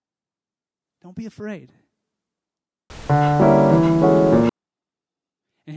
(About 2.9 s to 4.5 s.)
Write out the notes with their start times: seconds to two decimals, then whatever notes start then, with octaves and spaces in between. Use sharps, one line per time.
3.09 D3
3.40 G3 A#3 C#4 E4
3.71 E3
4.02 G#3 C#4 F#4 A4
4.32 A#2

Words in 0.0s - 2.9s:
Don't be afraid.